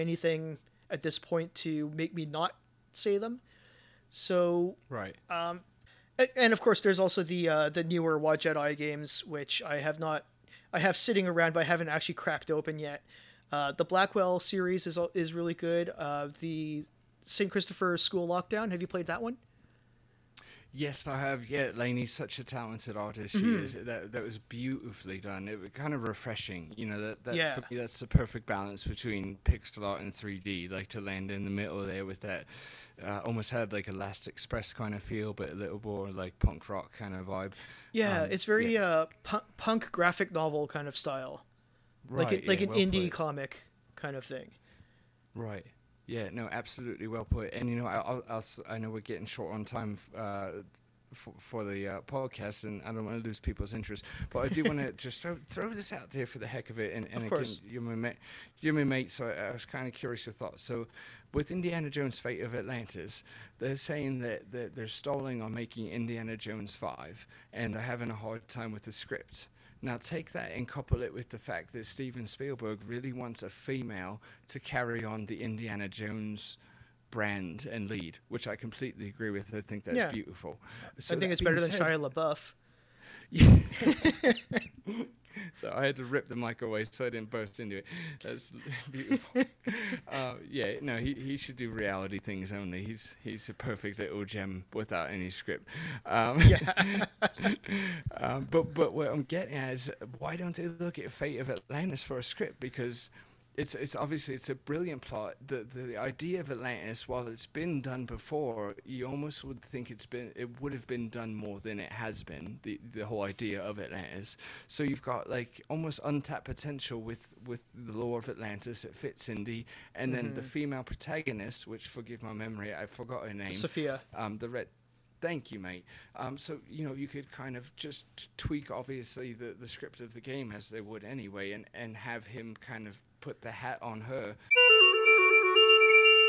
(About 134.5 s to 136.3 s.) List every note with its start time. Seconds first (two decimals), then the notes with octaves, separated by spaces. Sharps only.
134.51 D7
134.56 B4 F7
134.69 A4
134.81 F#4
134.94 A4
135.05 A4 D7
135.18 F#4
135.30 A4
135.43 F#4
135.56 A4 F7
135.68 F7
135.80 D7
135.89 C#7
135.93 D7
136.04 F7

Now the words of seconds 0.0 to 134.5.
anything at this point to make me not say them. So Right. a- and of course there's also the uh, the newer Wadjet Eye games which I have not I have sitting around but I haven't actually cracked open yet. Uh, the Blackwell series is is really good. Uh, the St. Christopher School Lockdown. Have you played that one? Yes, I have. Yeah, Lainey's such a talented artist. She Mm-hmm. is. That that was beautifully done. It was kind of refreshing. You know that, that Yeah. for me that's the perfect balance between pixel art and 3D. Like to land in the middle there with that. Uh, almost had like a Last Express kind of feel, but a little more like punk rock kind of vibe. Yeah, Um, it's very yeah. uh, pu- punk graphic novel kind of style, like Right, a, like yeah, an well indie put. comic kind of thing. Right. Yeah. No. Absolutely well put. And you know, I, s- I know we're getting short on time. Uh, for, for the uh, podcast, and I don't want to lose people's interest, but I do want to just throw, throw this out there for the heck of it. And, and Of again, course. you're my mate, you're my mate, so I, I was kind of curious your thoughts. So, with Indiana Jones: Fate of Atlantis, they're saying that, that they're stalling on making Indiana Jones five, and they're having a hard time with the script. Now, take that and couple it with the fact that Steven Spielberg really wants a female to carry on the Indiana Jones brand and lead, which I completely agree with. I think that's Yeah. beautiful. I think that it's better than said- Shia LaBeouf. So I had to rip the mic away so I didn't burst into it. That's beautiful. uh, yeah, no, he, he should do reality things only. He's he's a perfect little gem without any script. Um, Yeah, um, but but what I'm getting at is why don't they look at Fate of Atlantis for a script? Because it's it's obviously it's a brilliant plot. The the idea of Atlantis, while it's been done before, you almost would think it's been it would have been done more than it has been. The the whole idea of Atlantis. So you've got like almost untapped potential with with the lore of Atlantis. It fits Indy, and then the female protagonist, which forgive my memory, I forgot her name Sophia. um, the red. Thank you, mate. Um, so you know you could kind of just tweak, obviously, the, the script of the game as they would anyway, and, and have him kind of put the hat on her